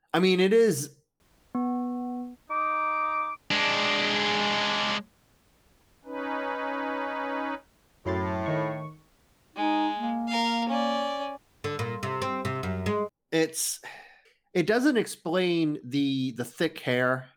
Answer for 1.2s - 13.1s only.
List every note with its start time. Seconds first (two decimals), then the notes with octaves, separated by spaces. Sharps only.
1.55 B3
2.50 D#4 D6
3.51 G#3 D4
6.05 C#4 D#4 B4
8.06 F#2 A2 C6 A6
8.46 D#3 C#6
9.56 G#3 D#4
9.97 A#3
10.28 A#4 F5
10.69 C#4 D5
11.64 D3
11.79 A#2
12.03 C3
12.22 C4
12.45 C3
12.63 F#2
12.86 G#3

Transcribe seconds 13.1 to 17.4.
It's. It doesn't explain the the thick hair.